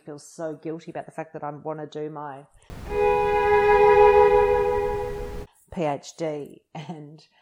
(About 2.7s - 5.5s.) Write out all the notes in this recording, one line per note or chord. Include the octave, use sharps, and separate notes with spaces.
G#4 B4